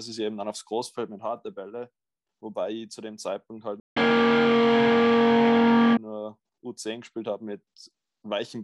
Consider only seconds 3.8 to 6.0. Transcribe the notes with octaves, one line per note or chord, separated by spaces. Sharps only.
A#3 C#4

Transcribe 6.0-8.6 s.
nur U10 gespielt habe mit weichen